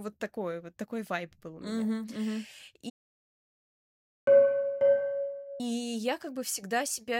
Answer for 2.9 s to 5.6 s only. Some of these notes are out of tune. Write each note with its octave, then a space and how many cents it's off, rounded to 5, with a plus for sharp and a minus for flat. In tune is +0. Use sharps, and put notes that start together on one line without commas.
C#5 +10
C#5 +15